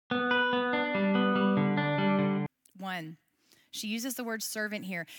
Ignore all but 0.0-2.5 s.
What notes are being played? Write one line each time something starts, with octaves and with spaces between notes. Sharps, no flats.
B3
B4
B3
D4
G3
B3
G3
D3
D4
G3
D3